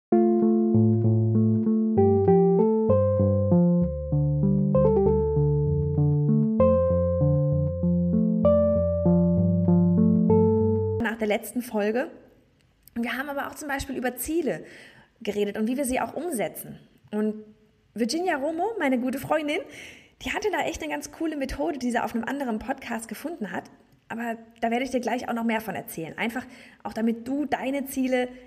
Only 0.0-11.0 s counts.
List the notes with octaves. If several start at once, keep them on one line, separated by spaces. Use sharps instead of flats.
A3 F4
A3
A2
A2
A3
A3
G2 G4
F3 G4
A3 A4
G2 C5
G2
F3
D2
D3
G3
D2 C5
A4
G4
D2 A4
D3
F2
D3
A3
F2 C5
F2
D3
F2
F3
A3
F2 D5
F2
F3
G2
F3
A3
G2 A4
G2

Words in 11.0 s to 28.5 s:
nach der letzten Folge. Und wir haben aber auch zum Beispiel über Ziele geredet und wie wir sie auch umsetzen. Und Virginia Romo, meine gute Freundin, die hatte da echt eine ganz coole Methode, die sie auf einem anderen Podcast gefunden hat. Aber da werde ich dir gleich auch noch mehr von erzählen. Einfach auch damit du deine Ziele